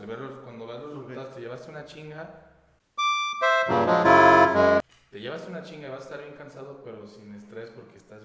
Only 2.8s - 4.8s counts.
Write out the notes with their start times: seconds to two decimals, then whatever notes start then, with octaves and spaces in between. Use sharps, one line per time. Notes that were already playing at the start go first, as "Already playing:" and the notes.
2.98 D6
3.42 C5 E5
3.68 G2 A#2 C#3 F#3
3.86 F3 F#3 G#3
4.04 F#2 C#3 F#3 E4 F4
4.54 F#2 G#3